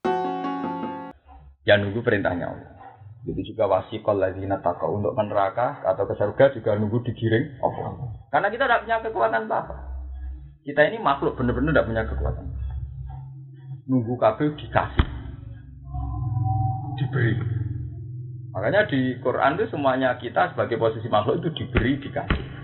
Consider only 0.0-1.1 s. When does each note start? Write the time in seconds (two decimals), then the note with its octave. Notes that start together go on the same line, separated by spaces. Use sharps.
0.05 F3 F#4
0.24 C#4
0.44 C#4
0.64 F3
0.83 F3